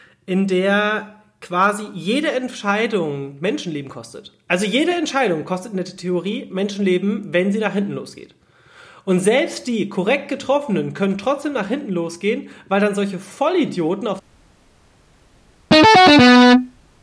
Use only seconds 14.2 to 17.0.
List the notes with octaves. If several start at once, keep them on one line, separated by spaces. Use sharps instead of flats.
D#4
A4
F#4
D4
B3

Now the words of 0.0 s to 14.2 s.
in der quasi jede Entscheidung Menschenleben kostet. Also jede Entscheidung kostet in der Theorie Menschenleben, wenn sie nach hinten losgeht. Und selbst die korrekt getroffenen können trotzdem nach hinten losgehen, weil dann solche Vollidioten auf